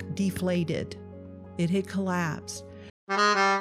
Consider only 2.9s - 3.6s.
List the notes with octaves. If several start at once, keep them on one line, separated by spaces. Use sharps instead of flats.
G3
G#3
G3